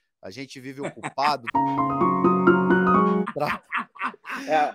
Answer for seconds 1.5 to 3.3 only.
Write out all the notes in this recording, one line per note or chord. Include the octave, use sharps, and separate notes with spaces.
C#3 A#5
C#3 C6
D#6
F#3 C#6
F#3 D#6
F#3 F6
F#3 F#6
D#6
G#3 C#6